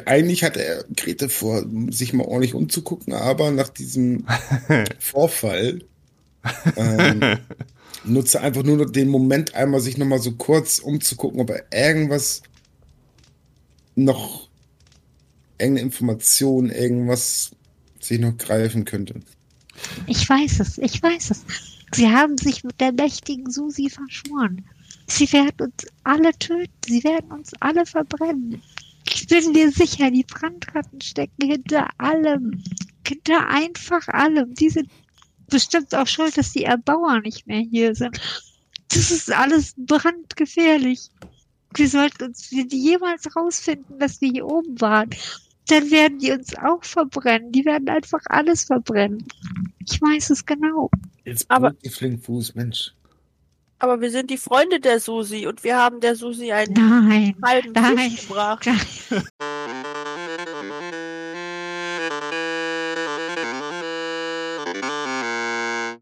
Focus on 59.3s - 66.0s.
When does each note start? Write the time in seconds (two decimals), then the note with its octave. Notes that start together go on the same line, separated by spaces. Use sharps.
59.41 D3
59.67 A#2
59.73 C3
59.83 D3
59.94 D3
60.05 D3
60.16 F3
60.27 E3
60.38 F3
60.46 E3
60.53 D3
60.62 G2
60.70 D3
60.80 F3
60.91 E3
61.34 F3
61.98 E3
62.10 D3
62.21 D3
62.31 E3
62.96 E3
63.07 D3
63.18 E3
63.28 F3
63.36 E3
63.44 A#2
63.53 C3
63.61 D3
63.71 F3
63.81 E3
64.58 D3
64.65 F2
64.74 G2
64.82 C3
64.89 D3
65.06 C3
65.22 A#2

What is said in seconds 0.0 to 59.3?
eigentlich hatte er Grete vor, sich mal ordentlich umzugucken, aber nach diesem Vorfall ähm, nutze einfach nur noch den Moment einmal, sich nochmal so kurz umzugucken, ob er irgendwas noch, irgendeine Information, irgendwas sich noch greifen könnte. Ich weiß es, ich weiß es. Sie haben sich mit der mächtigen Susi verschworen. Sie werden uns alle töten, sie werden uns alle verbrennen. Ich bin mir sicher, die Brandratten stecken hinter allem. Hinter einfach allem. Die sind bestimmt auch schuld, dass die Erbauer nicht mehr hier sind. Das ist alles brandgefährlich. Wir sollten uns jemals rausfinden, dass wir hier oben waren. Dann werden die uns auch verbrennen. Die werden einfach alles verbrennen. Ich weiß es genau. Jetzt Aber- die Flinkfuß, Mensch. Aber wir sind die Freunde der Susi und wir haben der Susi einen Nein, halben Nein. Fisch gebracht.